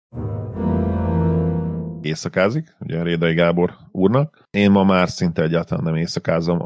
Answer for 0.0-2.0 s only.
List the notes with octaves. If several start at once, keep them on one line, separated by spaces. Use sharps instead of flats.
D#2 G#2 B2
G1 F2 E3 G3 A3 A#3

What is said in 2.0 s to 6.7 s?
éjszakázik, ugye Rédai Gábor úrnak. Én ma már szinte egyáltalán nem éjszakázom.